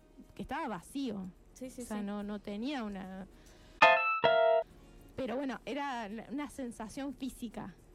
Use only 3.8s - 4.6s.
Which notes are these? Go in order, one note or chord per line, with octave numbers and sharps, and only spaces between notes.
C5 E5 F5 A5 D#6
E6
A#4 E5 F5